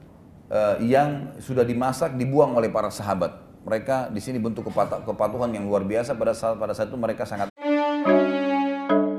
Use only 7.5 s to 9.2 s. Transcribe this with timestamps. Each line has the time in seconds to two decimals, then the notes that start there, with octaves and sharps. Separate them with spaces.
7.63 D4
8.05 G3 C#4 D4 F#4 C#5 E5
8.89 G3 D4 A4 C#5 E5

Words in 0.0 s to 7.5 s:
uh, yang sudah dimasak dibuang oleh para sahabat. Mereka di sini bentuk kepatuhan yang luar biasa pada saat pada saat itu mereka sangat